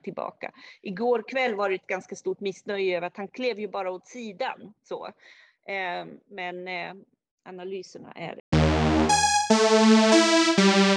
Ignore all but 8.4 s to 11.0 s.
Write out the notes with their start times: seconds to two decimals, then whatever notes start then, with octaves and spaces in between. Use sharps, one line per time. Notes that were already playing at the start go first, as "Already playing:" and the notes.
8.52 D#2
9.09 G#5
9.50 A3
10.12 E4
10.58 G3